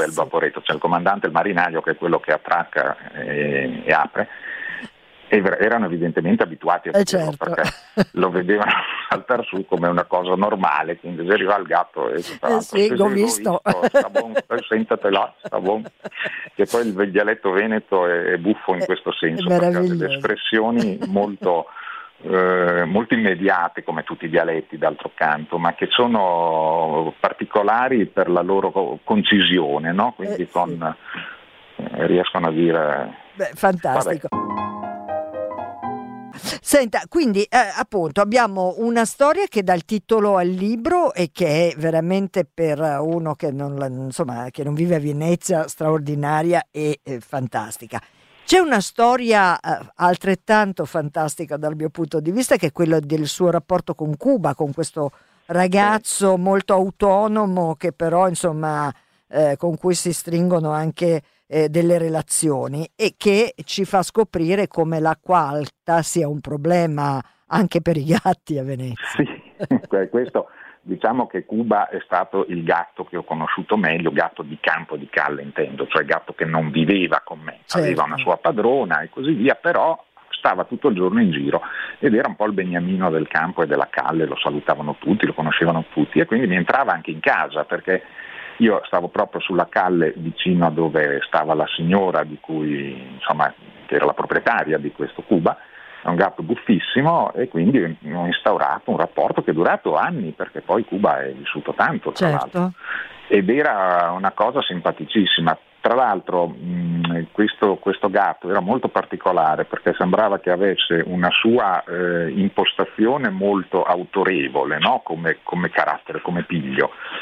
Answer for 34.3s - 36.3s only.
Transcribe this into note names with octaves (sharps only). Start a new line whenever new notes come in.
G#2 F3 G#3 G#5 C6
B5
G#5 C6
F5 G#5
D#5 G5
C5 D#5
B5
F5 G#5
B2 G#3 G5 B5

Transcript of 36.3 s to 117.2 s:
Vabbè. Senta, quindi eh, appunto abbiamo una storia che dà il titolo al libro e che è veramente per uno che non, insomma, che non vive a Venezia straordinaria e eh, fantastica. C'è una storia eh, altrettanto fantastica dal mio punto di vista che è quella del suo rapporto con Cuba, con questo ragazzo molto autonomo che però insomma eh, con cui si stringono anche eh, delle relazioni e che ci fa scoprire come l'acqua alta sia un problema anche per i gatti a Venezia. Sì, questo diciamo che Cuba è stato il gatto che ho conosciuto meglio, gatto di campo di calle intendo, cioè gatto che non viveva con me, certo. aveva una sua padrona e così via, però stava tutto il giorno in giro ed era un po' il beniamino del campo e della calle, lo salutavano tutti, lo conoscevano tutti e quindi mi entrava anche in casa perché io stavo proprio sulla calle vicino a dove stava la signora di cui, insomma, che era la proprietaria di questo Cuba, è un gatto buffissimo e quindi ho instaurato un rapporto che è durato anni perché poi Cuba è vissuto tanto tra certo. l'altro ed era una cosa simpaticissima tra l'altro mh, questo, questo, gatto era molto particolare perché sembrava che avesse una sua eh, impostazione molto autorevole no? come, come, carattere, come piglio.